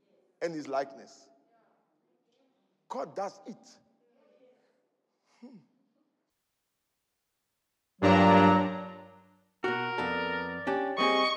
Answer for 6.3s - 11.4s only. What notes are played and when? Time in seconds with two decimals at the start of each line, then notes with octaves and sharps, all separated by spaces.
8.02 G2 A#2 F#3 D4 A#5
9.64 B2 F#4 A#4 F#5
9.98 F2 B3 A4 D5
10.67 C#4 D4 G4
10.98 G3 C4 G#4 D#5 C#6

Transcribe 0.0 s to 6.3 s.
and His likeness. God does eat. Hmm.